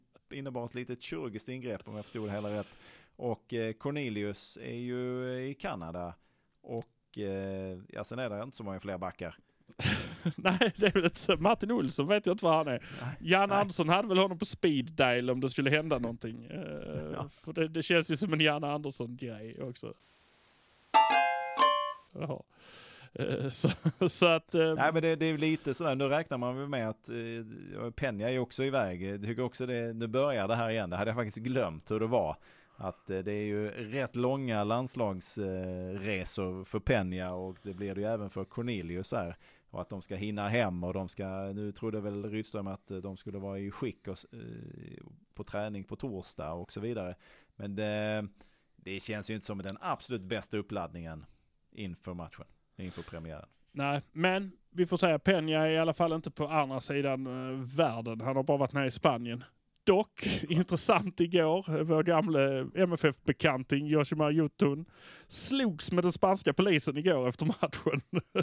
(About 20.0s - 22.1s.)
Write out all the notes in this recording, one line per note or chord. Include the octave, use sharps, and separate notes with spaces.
E5 A5 A#5 D6
C5 F5 G#5
D5 C6 C#6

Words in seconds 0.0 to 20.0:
innebar ett litet kirurgiskt ingrepp om jag förstod det hela rätt. Och eh, Cornelius är ju i Kanada. Och eh, ja, sen är det inte så många fler backar. Nej, det är väl ett, Martin Olsson vet jag inte var han är. Jan Nej. Andersson hade väl honom på speed dial om det skulle hända någonting. Uh, ja. För det, det, känns ju som en Jan Andersson-grej också.